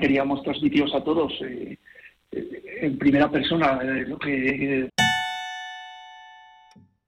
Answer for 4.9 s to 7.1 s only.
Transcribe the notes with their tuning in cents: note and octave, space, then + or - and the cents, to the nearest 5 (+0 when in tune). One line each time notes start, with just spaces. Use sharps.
F#5 +0 A5 +0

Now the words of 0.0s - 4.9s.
queríamos transmitiros a todos eh, en primera persona lo que